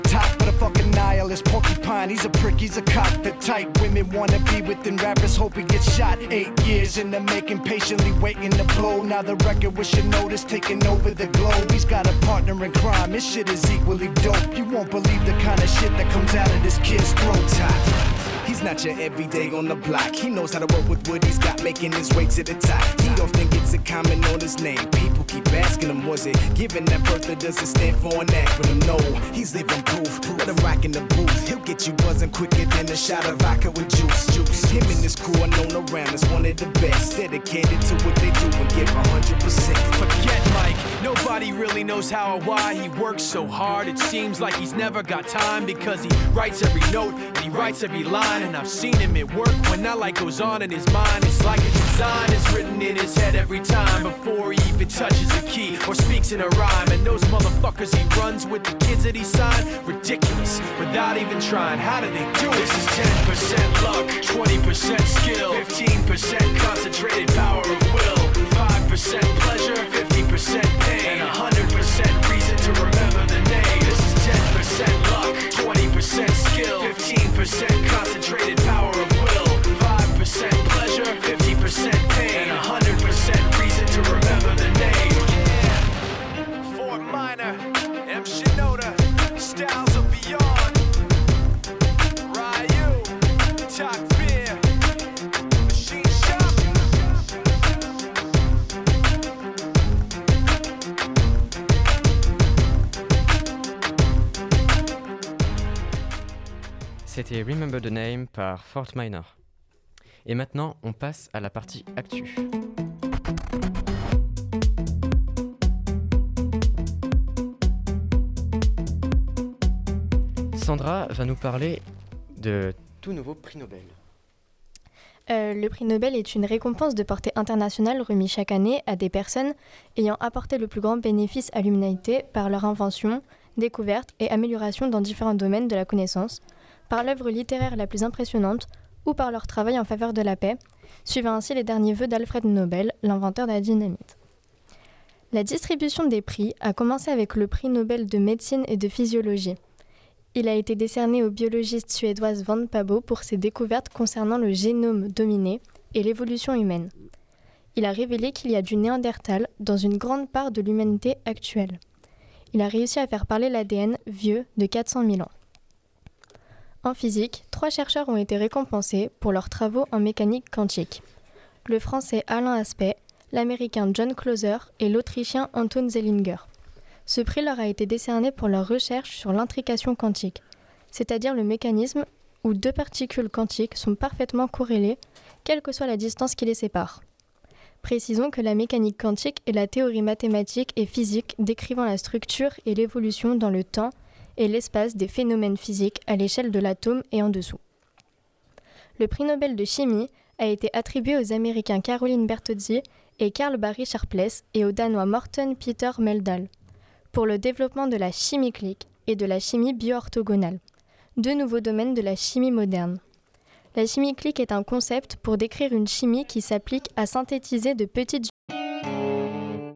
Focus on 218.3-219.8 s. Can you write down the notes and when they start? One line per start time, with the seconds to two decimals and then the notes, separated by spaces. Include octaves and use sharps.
218.50 D4 D#4 F#5
218.83 G#2 C#3 D4 G#4
219.30 D3